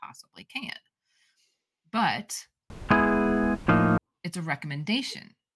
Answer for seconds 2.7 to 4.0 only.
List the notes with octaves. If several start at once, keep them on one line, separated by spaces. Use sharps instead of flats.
G#3 B3 E4 G#4
A2 F3 A#3 D#4